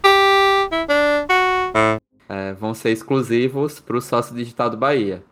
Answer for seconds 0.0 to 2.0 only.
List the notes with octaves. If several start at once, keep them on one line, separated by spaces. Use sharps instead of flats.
G4
E4
D4
F#4
A2